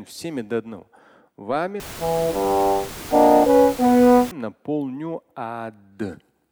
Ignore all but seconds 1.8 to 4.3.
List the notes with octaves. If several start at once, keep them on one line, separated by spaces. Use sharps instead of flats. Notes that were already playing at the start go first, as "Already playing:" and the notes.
E3
G2
F2 A#3 D4 D#5 F#5
C#4 B4
B3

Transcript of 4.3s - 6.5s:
наполню ад.